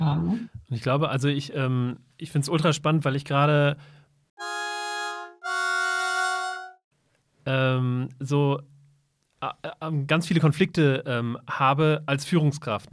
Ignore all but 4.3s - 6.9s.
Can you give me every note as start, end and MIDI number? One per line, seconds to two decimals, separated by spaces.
4.40 5.33 65
4.40 5.33 68
4.40 5.33 80
5.44 6.72 66
5.44 6.72 77
5.44 6.72 78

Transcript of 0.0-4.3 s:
haben. Ne? Ich glaube, also ich, ähm, ich finde es ultra spannend, weil ich gerade